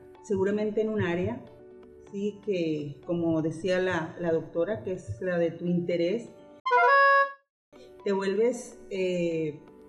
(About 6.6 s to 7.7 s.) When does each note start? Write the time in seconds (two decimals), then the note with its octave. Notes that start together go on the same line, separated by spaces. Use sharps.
6.66 C6
6.71 B4
6.77 F5
6.82 B4
6.87 C#5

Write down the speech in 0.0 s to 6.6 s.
seguramente en un área, ¿sí? que como decía la, la doctora, que es la de tu interés,